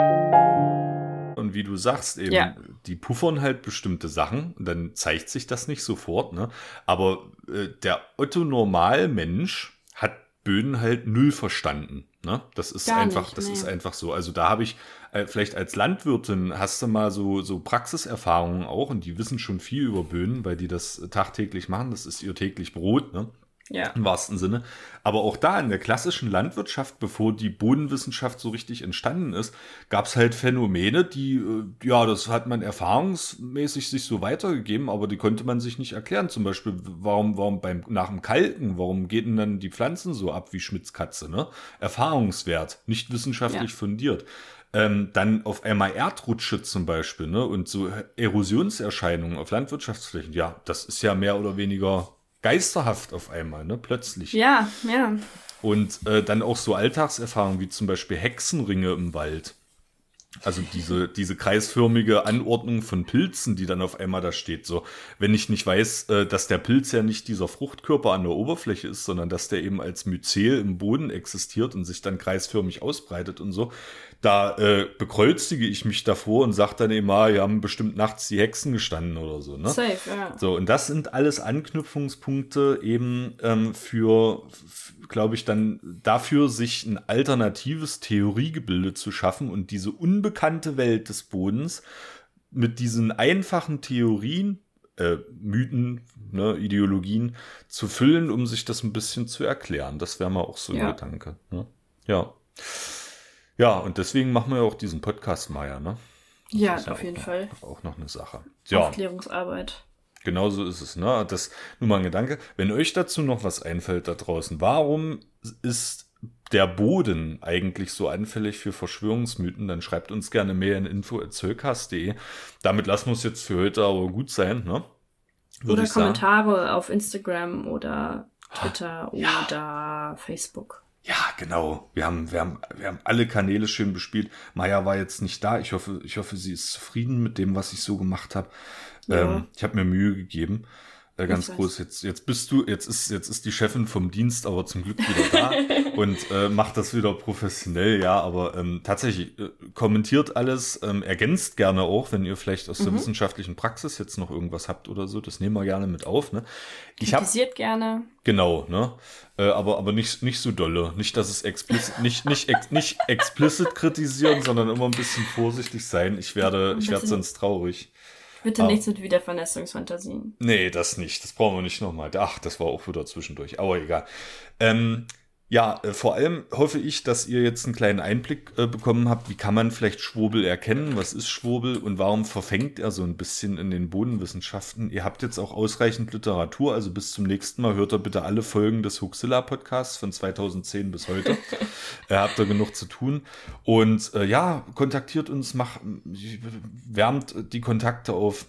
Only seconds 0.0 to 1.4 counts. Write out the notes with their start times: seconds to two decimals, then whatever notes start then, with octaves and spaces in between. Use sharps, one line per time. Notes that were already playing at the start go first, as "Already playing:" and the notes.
Already playing: D3 D#5 G5
0.10 F3
0.32 F3 F5 G#5
0.56 D3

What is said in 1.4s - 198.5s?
Und wie du sagst, eben, Ja. die puffern halt bestimmte Sachen und dann zeigt sich das nicht sofort, ne? Aber äh, der Otto Normalmensch hat Böden halt null verstanden, ne? Das ist Gar einfach, nicht, das nee. ist einfach so. Also da habe ich äh, vielleicht als Landwirtin hast du mal so so Praxiserfahrungen auch und die wissen schon viel über Böden, weil die das tagtäglich machen. Das ist ihr täglich Brot, ne? Ja. im wahrsten Sinne. Aber auch da in der klassischen Landwirtschaft, bevor die Bodenwissenschaft so richtig entstanden ist, gab es halt Phänomene, die, äh, ja, das hat man erfahrungsmäßig sich so weitergegeben, aber die konnte man sich nicht erklären. Zum Beispiel, warum, warum beim, nach dem Kalken, warum geht denn dann die Pflanzen so ab wie Schmitz Katze, ne? Erfahrungswert, nicht wissenschaftlich Ja. fundiert. Ähm, dann auf einmal Erdrutsche zum Beispiel, ne? Und so Erosionserscheinungen auf Landwirtschaftsflächen, ja, das ist ja mehr oder weniger geisterhaft auf einmal, ne? Plötzlich. Ja, ja. Und äh, dann auch so Alltagserfahrungen wie zum Beispiel Hexenringe im Wald. Also diese, diese kreisförmige Anordnung von Pilzen, die dann auf einmal da steht. So, wenn ich nicht weiß, äh, dass der Pilz ja nicht dieser Fruchtkörper an der Oberfläche ist, sondern dass der eben als Myzel im Boden existiert und sich dann kreisförmig ausbreitet und so, da äh, bekreuzige ich mich davor und sage dann immer, ja, haben bestimmt nachts die Hexen gestanden oder so. Ne? Safe, ja. So, und das sind alles Anknüpfungspunkte eben ähm, für, glaube ich, dann dafür, sich ein alternatives Theoriegebilde zu schaffen und diese unbekannte Welt des Bodens mit diesen einfachen Theorien, äh, Mythen, ne, Ideologien zu füllen, um sich das ein bisschen zu erklären. Das wäre mal auch so ein Ja. Gedanke. Ne? Ja. Ja, und deswegen machen wir ja auch diesen Podcast, Maya, ne? Ja, ist ja auf auch jeden noch, Fall. Auch noch eine Sache. Ja. Aufklärungsarbeit. Genau so ist es, ne? Das nur mal ein Gedanke. Wenn euch dazu noch was einfällt da draußen, warum ist der Boden eigentlich so anfällig für Verschwörungsmythen, dann schreibt uns gerne mehr in info.zölkast.de. Damit lassen wir es jetzt für heute aber gut sein, ne? Würde Oder ich sagen. Kommentare auf Instagram oder Twitter ja. oder Facebook. Ja, genau. Wir haben, wir haben, wir haben alle Kanäle schön bespielt. Maya war jetzt nicht da. Ich hoffe, ich hoffe, sie ist zufrieden mit dem, was ich so gemacht habe. Ja. Ähm, ich habe mir Mühe gegeben. Äh, ganz groß. Jetzt, jetzt bist du, jetzt ist, jetzt ist die Chefin vom Dienst, aber zum Glück wieder da und äh, macht das wieder professionell. Ja, aber ähm, tatsächlich äh, kommentiert alles, ähm, ergänzt gerne auch, wenn ihr vielleicht aus Mhm. der wissenschaftlichen Praxis jetzt noch irgendwas habt oder so. Das nehmen wir gerne mit auf. Ne? Ich Kritisiert gerne. Genau, ne? Äh, aber aber nicht nicht so dolle, nicht dass es explizit nicht nicht ex, nicht explicit kritisieren, sondern immer ein bisschen vorsichtig sein. Ich werde ich werde sonst traurig. Bitte nichts mit Wiedervernässungsfantasien. Nee, das nicht. Das brauchen wir nicht nochmal. Ach, das war auch wieder zwischendurch. Aber egal. Ähm, ja, äh, vor allem hoffe ich, dass ihr jetzt einen kleinen Einblick äh, bekommen habt, wie kann man vielleicht Schwurbel erkennen, was ist Schwurbel und warum verfängt er so ein bisschen in den Bodenwissenschaften. Ihr habt jetzt auch ausreichend Literatur, also bis zum nächsten Mal hört ihr bitte alle Folgen des Huxilla Podcasts von 2010 bis heute. äh, habt ihr genug zu tun. Und äh, ja, kontaktiert uns, macht, wärmt die Kontakte auf.